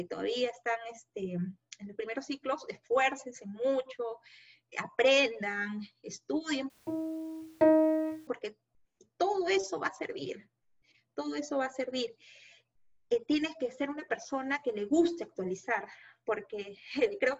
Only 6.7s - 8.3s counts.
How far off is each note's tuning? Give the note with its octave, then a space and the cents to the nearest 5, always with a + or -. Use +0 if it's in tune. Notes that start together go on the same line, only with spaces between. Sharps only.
D#4 +45
D#4 +15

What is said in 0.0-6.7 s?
todavía están este, en los primeros ciclos, esfuércense mucho, aprendan, estudien,